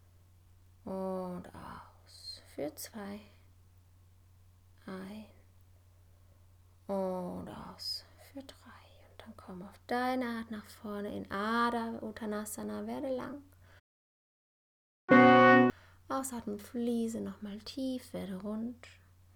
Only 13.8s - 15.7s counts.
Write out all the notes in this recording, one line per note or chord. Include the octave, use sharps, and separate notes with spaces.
B2 B3 C#4 F#4 C5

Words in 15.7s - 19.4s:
Ausatmen, fließe nochmal tief, werde rund.